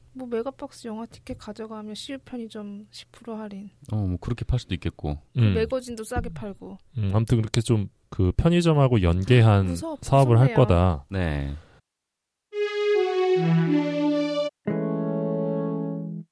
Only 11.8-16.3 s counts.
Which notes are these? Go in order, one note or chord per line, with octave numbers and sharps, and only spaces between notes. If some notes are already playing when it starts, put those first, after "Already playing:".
G#4
F#4
E3
D4
D5
E3 G#3 A3 C#4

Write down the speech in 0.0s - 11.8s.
뭐 메가박스 영화 티켓 가져가면 CU 편의점 10% 할인. 어, 뭐 그렇게 팔 수도 있겠고. 음, 매거진도 싸게 팔고. 음, 아무튼 그렇게 좀 그 편의점하고 연계한 무서- 사업을 할 무섭네요. 거다. 네.